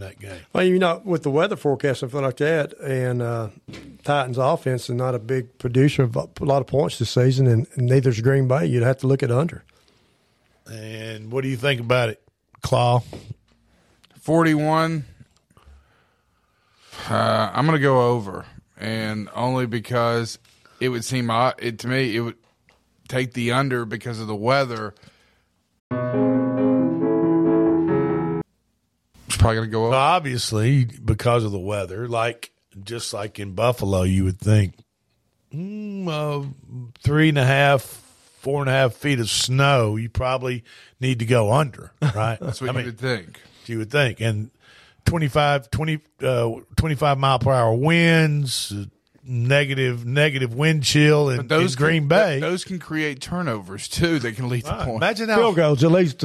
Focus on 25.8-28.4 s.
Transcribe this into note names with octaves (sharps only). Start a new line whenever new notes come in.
B2
G#3 C4
B2
G#3 C4
E3
A3 C#4 E4
E3
A3 C#4 E4
E2
C#3 F#3
E2